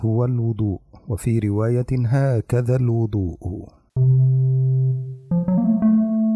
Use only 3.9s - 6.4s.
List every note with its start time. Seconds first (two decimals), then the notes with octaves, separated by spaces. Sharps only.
3.96 C3
5.31 F3
5.48 F#3
5.58 A#3
5.64 A3
5.82 A3